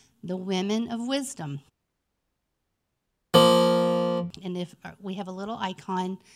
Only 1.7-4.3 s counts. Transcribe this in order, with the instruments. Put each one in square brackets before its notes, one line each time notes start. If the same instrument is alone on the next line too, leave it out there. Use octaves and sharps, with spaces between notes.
[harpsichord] F3 A#3